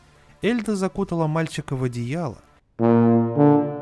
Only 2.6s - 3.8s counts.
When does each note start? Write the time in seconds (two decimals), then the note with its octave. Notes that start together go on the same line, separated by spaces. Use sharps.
2.80 A#2
3.37 D3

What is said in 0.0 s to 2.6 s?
Эльда закутала мальчика в одеяло